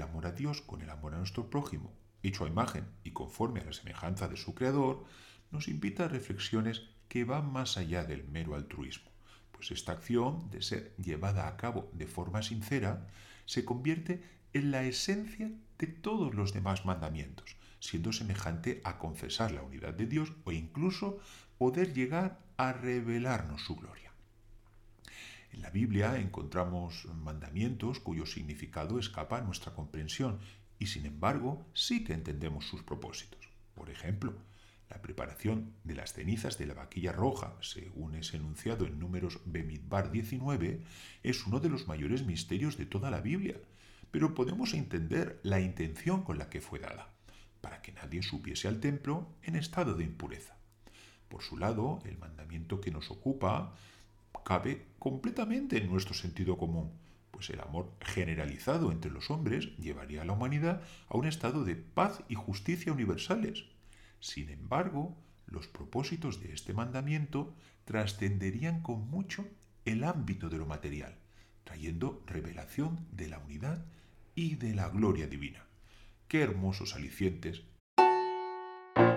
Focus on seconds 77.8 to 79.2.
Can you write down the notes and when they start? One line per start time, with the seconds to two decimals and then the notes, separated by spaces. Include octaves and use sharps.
77.98 F#4 A5
78.96 A#1 A#2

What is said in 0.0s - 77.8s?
amor a Dios con el amor a nuestro prójimo, hecho a imagen y conforme a la semejanza de su Creador, nos invita a reflexiones que van más allá del mero altruismo, pues esta acción, de ser llevada a cabo de forma sincera, se convierte en la esencia de todos los demás mandamientos, siendo semejante a confesar la unidad de Dios o incluso poder llegar a revelarnos su gloria. En la Biblia encontramos mandamientos cuyo significado escapa a nuestra comprensión y sin embargo sí que entendemos sus propósitos. Por ejemplo, la preparación de las cenizas de la vaquilla roja, según es enunciado en números Bemidbar 19, es uno de los mayores misterios de toda la Biblia, pero podemos entender la intención con la que fue dada, para que nadie subiese al templo en estado de impureza. Por su lado, el mandamiento que nos ocupa cabe completamente en nuestro sentido común, pues el amor generalizado entre los hombres llevaría a la humanidad a un estado de paz y justicia universales. Sin embargo, los propósitos de este mandamiento trascenderían con mucho el ámbito de lo material, trayendo revelación de la unidad y de la gloria divina. Qué hermosos alicientes